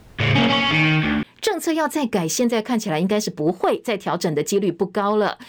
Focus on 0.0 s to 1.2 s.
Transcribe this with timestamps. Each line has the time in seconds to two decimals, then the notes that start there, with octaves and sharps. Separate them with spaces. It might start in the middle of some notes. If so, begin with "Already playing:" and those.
0.20 A2 C#3
0.35 A#3 C#4
0.50 C#4 C#5
0.71 D#3
1.03 D2